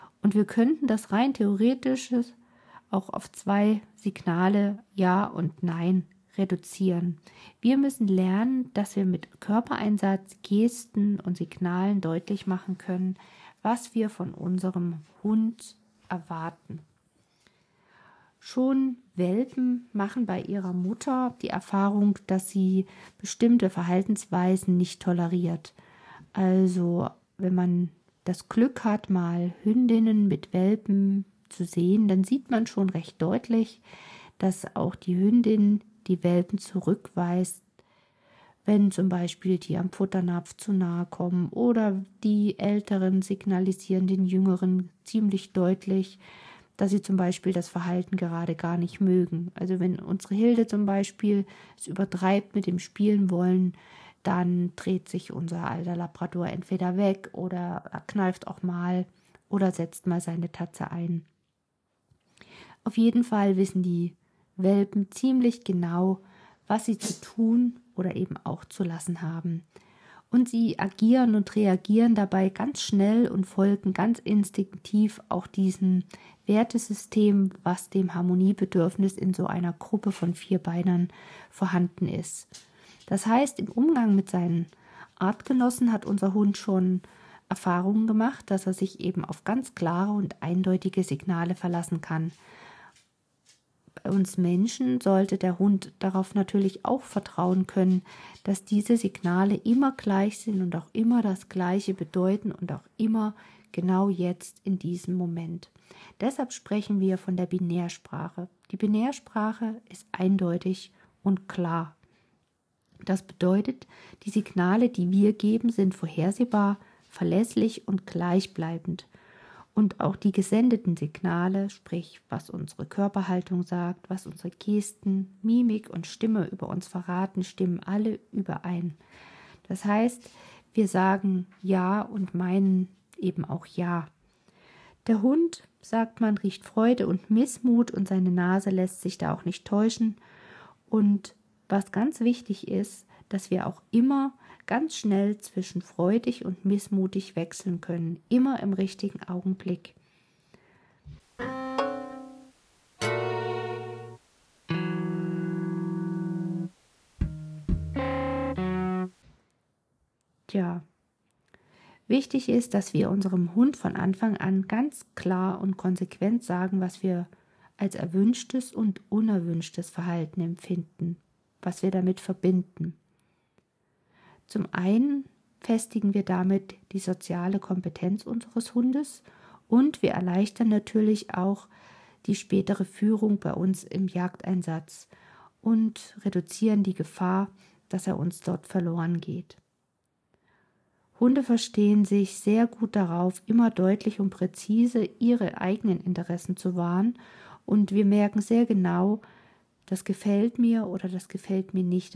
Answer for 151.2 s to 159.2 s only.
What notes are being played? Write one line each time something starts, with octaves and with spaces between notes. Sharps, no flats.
C4
D3 C#5
A#2 A3 F#4 A#4 B5
E3 F#3
D#3
E2 D#3
C#4 C5
F#3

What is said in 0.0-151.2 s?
und wir könnten das rein theoretisch auch auf zwei Signale Ja und Nein reduzieren. Wir müssen lernen, dass wir mit Körpereinsatz, Gesten und Signalen deutlich machen können, was wir von unserem Hund erwarten. Schon Welpen machen bei ihrer Mutter die Erfahrung, dass sie bestimmte Verhaltensweisen nicht toleriert. Also, wenn man das Glück hat, mal Hündinnen mit Welpen zu sehen, dann sieht man schon recht deutlich, dass auch die Hündin die Welpen zurückweist, wenn zum Beispiel die am Futternapf zu nahe kommen oder die Älteren signalisieren den Jüngeren ziemlich deutlich, dass sie zum Beispiel das Verhalten gerade gar nicht mögen. Also wenn unsere Hilde zum Beispiel es übertreibt mit dem Spielen wollen, dann dreht sich unser alter Labrador entweder weg oder er kneift auch mal oder setzt mal seine Tatze ein. Auf jeden Fall wissen die Welpen ziemlich genau, was sie zu tun oder eben auch zu lassen haben. Und sie agieren und reagieren dabei ganz schnell und folgen ganz instinktiv auch diesem Wertesystem, was dem Harmoniebedürfnis in so einer Gruppe von Vierbeinern vorhanden ist. Das heißt, im Umgang mit seinen Artgenossen hat unser Hund schon Erfahrungen gemacht, dass er sich eben auf ganz klare und eindeutige Signale verlassen kann. Bei uns Menschen sollte der Hund darauf natürlich auch vertrauen können, dass diese Signale immer gleich sind und auch immer das Gleiche bedeuten und auch immer genau jetzt in diesem Moment. Deshalb sprechen wir von der Binärsprache. Die Binärsprache ist eindeutig und klar. Das bedeutet, die Signale, die wir geben, sind vorhersehbar, verlässlich und gleichbleibend und auch die gesendeten Signale, sprich was unsere Körperhaltung sagt, was unsere Gesten, Mimik und Stimme über uns verraten, stimmen alle überein. Das heißt, wir sagen Ja und meinen eben auch Ja. Der Hund, sagt man, riecht Freude und Missmut und seine Nase lässt sich da auch nicht täuschen. Und was ganz wichtig ist, dass wir auch immer ganz schnell zwischen freudig und missmutig wechseln können, immer im richtigen Augenblick.